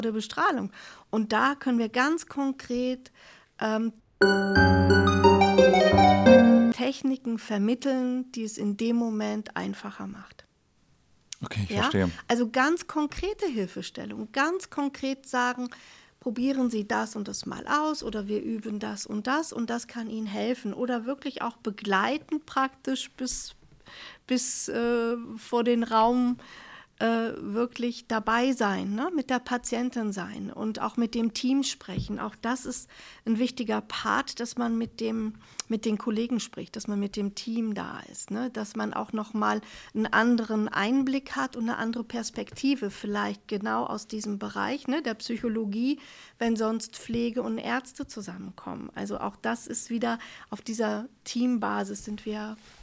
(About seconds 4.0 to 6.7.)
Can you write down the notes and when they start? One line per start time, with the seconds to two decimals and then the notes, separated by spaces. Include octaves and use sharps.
4.21 G3 F#6
4.55 F#2 G6
4.89 G3 F#6
5.07 D#6
5.24 G3 A#5
5.41 G5
5.58 F#3 C5
5.73 F#5
5.80 D#5
5.92 G2
5.98 G5
6.04 F#5
6.26 A#3 C5